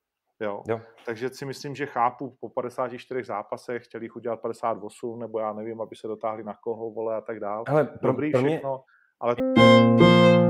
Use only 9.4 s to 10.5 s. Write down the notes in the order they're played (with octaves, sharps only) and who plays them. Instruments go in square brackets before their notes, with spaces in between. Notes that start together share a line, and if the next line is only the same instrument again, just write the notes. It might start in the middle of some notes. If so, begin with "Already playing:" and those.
Already playing: [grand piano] C4
[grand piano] A#2 [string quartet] C5
[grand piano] F3 [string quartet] C5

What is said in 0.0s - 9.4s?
Jo. jo. Takže si myslím, že chápu, po 54 zápasech chtěli jich udělat 58, nebo já nevím, aby se dotáhli na koho, vole, a tak dále. Ale pro, Dobrý pro mě, všechno, ale jasný.